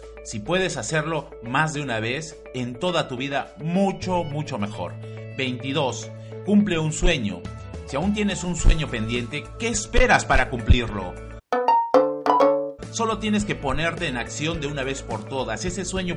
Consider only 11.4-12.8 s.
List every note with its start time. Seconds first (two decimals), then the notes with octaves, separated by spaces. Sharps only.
11.52 B3
11.68 A#5
11.94 D3 C5
12.26 D3 B5
12.40 D3 C#5